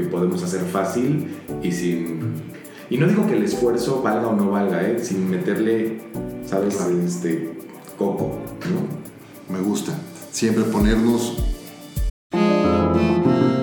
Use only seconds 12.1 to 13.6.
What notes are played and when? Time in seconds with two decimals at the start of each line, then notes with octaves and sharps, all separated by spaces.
12.33 F3 G#3
12.49 D4
12.64 F2
12.79 E3
12.94 F3 A3
13.09 F3
13.25 C3 A#3
13.41 C3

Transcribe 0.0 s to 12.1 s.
podemos hacer fácil y sin y no digo que el esfuerzo valga o no valga, ¿eh? sin meterle, ¿sabes? Este coco, ¿no? Me gusta. Siempre ponernos